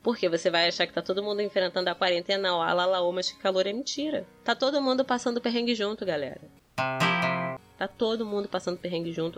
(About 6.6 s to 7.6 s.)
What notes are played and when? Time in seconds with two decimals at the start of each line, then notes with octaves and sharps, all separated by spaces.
6.78 C3
7.00 F3 A#3 E4 G4
7.22 C3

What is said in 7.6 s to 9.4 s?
Tá todo mundo passando perrengue junto.